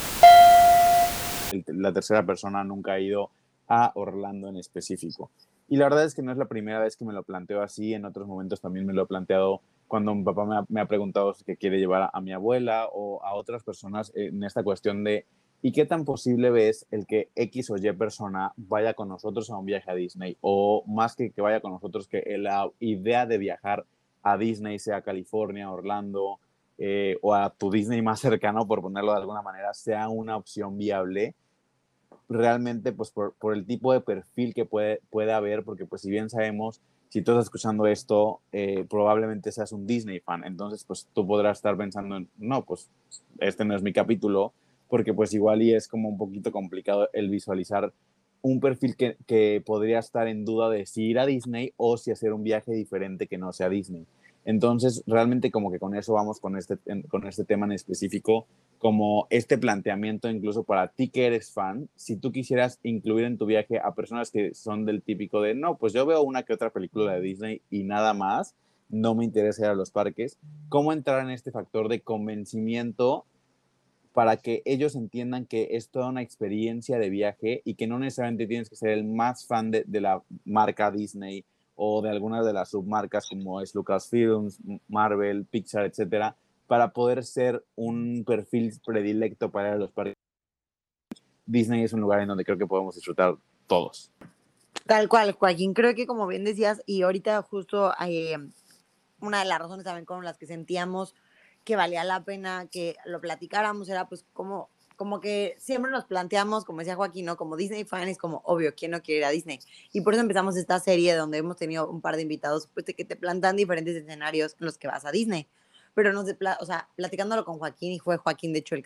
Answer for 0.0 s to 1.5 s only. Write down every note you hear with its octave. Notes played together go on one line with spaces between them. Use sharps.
F5